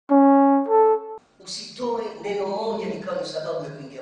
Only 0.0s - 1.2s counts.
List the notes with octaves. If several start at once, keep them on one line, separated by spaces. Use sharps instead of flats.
C#4
A4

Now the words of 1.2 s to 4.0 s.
usitoe neno moja likawa ni sababu ya kuingia